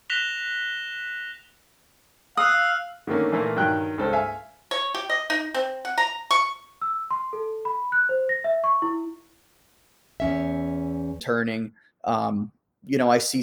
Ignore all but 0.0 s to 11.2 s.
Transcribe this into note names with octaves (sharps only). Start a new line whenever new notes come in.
F#6 A#6 B6 E7 F7 G7
F5 D#6 E6 F#6
D3 D#3 A3 A#3 C#4
A#2 E3 A3 A#3
G2 D#3 F#3 G5 F#6
C#2 G2 A4 C5
E5 F5 G#5
C#5
G4
D#5
D#4
C4
F#5
A#5
C#6
E6
C6
A4
B5
F#6
C5
A#6
E5
C#6
E4
E2 C#4 E5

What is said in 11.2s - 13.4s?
turning. Um, you know, I see